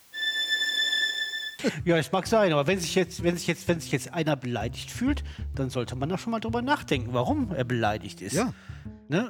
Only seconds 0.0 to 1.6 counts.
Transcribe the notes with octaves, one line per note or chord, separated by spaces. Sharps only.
A6